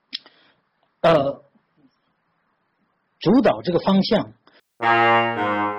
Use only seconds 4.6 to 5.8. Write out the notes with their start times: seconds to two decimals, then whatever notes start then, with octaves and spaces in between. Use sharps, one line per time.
4.82 A#2
5.36 G#2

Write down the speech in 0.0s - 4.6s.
呃，主导这个方向，